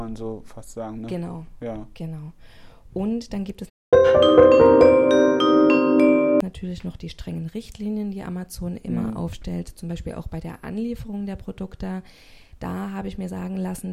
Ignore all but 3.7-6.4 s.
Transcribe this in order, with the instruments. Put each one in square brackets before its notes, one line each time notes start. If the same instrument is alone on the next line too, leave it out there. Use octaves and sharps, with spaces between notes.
[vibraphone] G4 [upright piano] C5
[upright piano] D5
[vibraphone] D#4
[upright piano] C5
[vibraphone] C4
[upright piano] A#4
[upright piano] C5 [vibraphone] D5
[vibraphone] G4
D#4
C4
D5